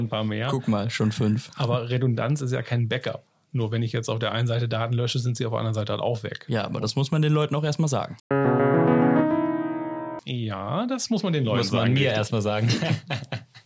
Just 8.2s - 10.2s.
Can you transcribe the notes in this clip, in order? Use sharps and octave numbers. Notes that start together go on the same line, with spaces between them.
C#3
B2
C#3
E3
B3
C#4
D#4
E4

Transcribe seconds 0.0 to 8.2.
ein paar mehr. Guck mal, schon fünf. Aber Redundanz ist ja kein Backup. Nur wenn ich jetzt auf der einen Seite Daten lösche, sind sie auf der anderen Seite halt auch weg. Ja, aber das muss man den Leuten auch erstmal sagen.